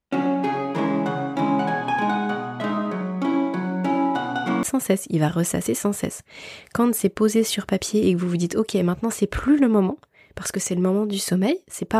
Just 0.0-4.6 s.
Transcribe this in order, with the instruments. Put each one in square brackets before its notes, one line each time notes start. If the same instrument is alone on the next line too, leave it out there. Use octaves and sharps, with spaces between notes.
[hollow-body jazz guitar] F#3 C#4 F#4
C#3 G#4
E3 G#3 C#4 E4 A#4
C#3 F#5
E3 G#3 C#4 E4
F#5
B2 G#5
G#5
G#3 D#4
F#5
B2 F#5
G#3 D#4 E5
F#3
C#4 E4
F#3
C#4 E4
B2 F#5
F#5
F#3 A#3 C#4 E4